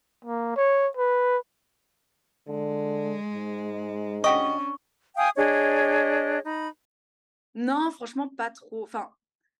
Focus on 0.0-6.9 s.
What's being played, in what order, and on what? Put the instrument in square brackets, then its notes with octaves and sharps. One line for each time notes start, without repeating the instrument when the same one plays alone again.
[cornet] A#3
C#5
B4
[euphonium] D3 [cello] G#3
[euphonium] G#2
[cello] C#4 D4 [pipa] F#4 G4 D#5 [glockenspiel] C#6
[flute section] F5 G5 G#5 D#6
D4 G#4 C#5 D#5
D#4 B5